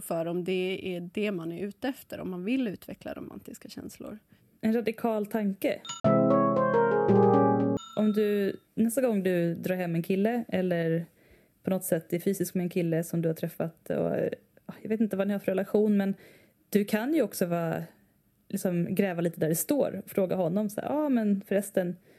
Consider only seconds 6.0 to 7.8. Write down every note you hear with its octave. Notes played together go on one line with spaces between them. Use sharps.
C3 E3 G#3 C4 E5
C#5
C5
A#4
G#4
A#2 G3 A#3 G4
G#4
G4
C#4
C#4